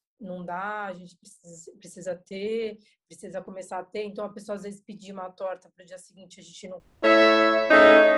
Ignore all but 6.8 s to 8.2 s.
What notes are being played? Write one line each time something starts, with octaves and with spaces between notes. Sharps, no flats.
A3 E4 C#5 E5
A3 C#4 D#4 G#4 D#5